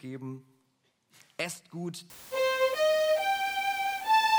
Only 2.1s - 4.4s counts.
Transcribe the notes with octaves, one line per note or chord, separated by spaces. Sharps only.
C5
D#5
G5
A5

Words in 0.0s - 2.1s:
geben. Esst gut,